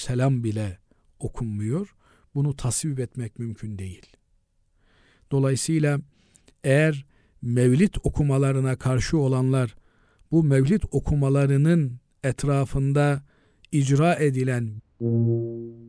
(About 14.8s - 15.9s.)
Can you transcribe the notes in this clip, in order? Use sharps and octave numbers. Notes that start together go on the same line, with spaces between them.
A#2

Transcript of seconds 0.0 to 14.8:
selam bile okunmuyor. Bunu tasvip etmek mümkün değil. Dolayısıyla eğer mevlid okumalarına karşı olanlar bu mevlid okumalarının etrafında icra edilen